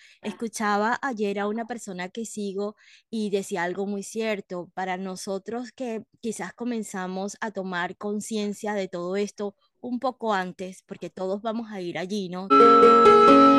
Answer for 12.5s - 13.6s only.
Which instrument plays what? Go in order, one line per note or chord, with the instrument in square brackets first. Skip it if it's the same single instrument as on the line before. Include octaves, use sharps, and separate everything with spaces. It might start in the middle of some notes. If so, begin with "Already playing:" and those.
Already playing: [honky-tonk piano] C#4 G#4 [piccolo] E6
[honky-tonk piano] A#3
A#3
G#4
C#4